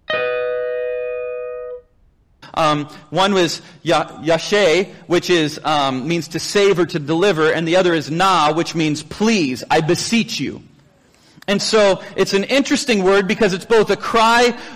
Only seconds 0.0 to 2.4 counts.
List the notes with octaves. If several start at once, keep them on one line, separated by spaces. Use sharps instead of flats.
B4 D#5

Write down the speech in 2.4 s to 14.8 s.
Um, one was yashe, which is um, means to save or to deliver, and the other is na, which means please, I beseech you. And so it's an interesting word because it's both a cry